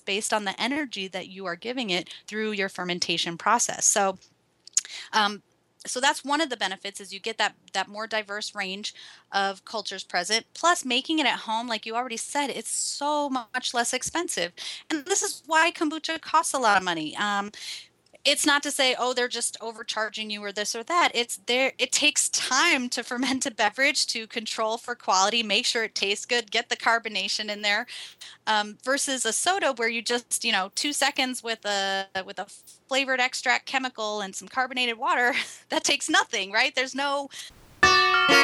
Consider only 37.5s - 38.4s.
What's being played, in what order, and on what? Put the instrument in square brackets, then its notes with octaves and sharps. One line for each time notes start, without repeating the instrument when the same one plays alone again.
[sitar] F#4 [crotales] D6 [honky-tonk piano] A6
[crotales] F6
[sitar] C#4 F4 A#4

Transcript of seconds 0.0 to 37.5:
based on the energy that you are giving it through your fermentation process. So, um, so that's one of the benefits is you get that that more diverse range of cultures present plus making it at home like you already said it's so much less expensive and this is why kombucha costs a lot of money um, it's not to say oh they're just overcharging you or this or that. It's there it takes time to ferment a beverage to control for quality make sure it tastes good get the carbonation in there um, versus a soda where you just you know two seconds with a with a flavored extract chemical and some carbonated water that takes nothing right? There's no